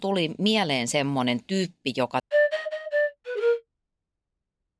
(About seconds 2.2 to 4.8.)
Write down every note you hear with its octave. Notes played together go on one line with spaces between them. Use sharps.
D5
D#5
D#5
D5
B4
G#4
A#4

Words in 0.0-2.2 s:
tuli mieleen semmoinen tyyppi, joka